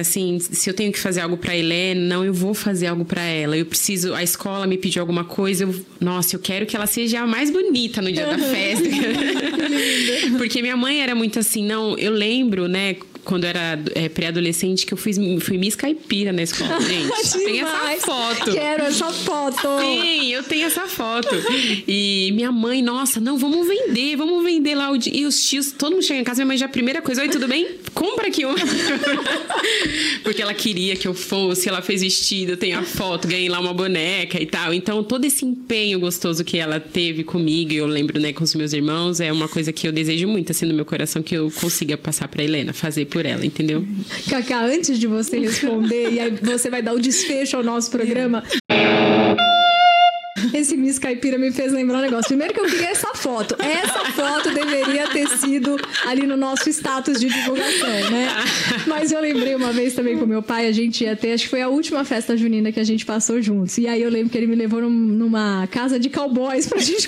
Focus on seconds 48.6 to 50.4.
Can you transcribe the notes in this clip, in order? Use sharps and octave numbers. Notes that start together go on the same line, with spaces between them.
A2 G#3
F5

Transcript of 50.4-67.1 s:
esse Miss Caipira me fez lembrar um negócio. Primeiro que eu queria essa foto. Essa foto deveria ter sido ali no nosso status de divulgação, né? Mas eu lembrei uma vez também com meu pai, a gente ia ter, acho que foi a última festa junina que a gente passou juntos. E aí eu lembro que ele me levou num- numa casa de cowboys pra gente